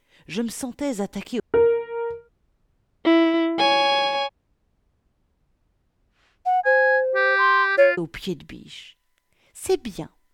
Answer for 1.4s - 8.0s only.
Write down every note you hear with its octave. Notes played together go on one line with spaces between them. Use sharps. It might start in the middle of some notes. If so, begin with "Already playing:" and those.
A#4
E4
C#5 G#5
F#5
C5 G#5
G4
C6
F4 C#5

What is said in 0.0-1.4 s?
Je me sentais attaqué